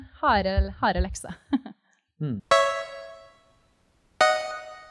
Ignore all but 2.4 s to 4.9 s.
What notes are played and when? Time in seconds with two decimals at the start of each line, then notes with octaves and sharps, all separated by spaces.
2.51 C#5 E5
4.21 D#5 F#5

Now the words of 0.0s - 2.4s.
harde, harde lekser. mm.